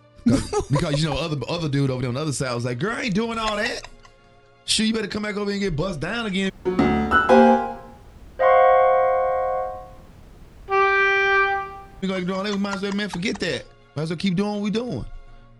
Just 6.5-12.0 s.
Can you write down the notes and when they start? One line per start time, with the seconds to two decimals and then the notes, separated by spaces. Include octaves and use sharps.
6.65 F#3
6.79 D2
7.11 E6 F#6
7.29 A#3 G4 C5 G#5
8.39 C5 D#5 F5 F#5 C6 C#6
10.71 G4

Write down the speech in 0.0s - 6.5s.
'Cause- because you know other other dude over there on the other side was like, "Girl, I ain't doing all that. Sure, you better come back over here and get bust down again.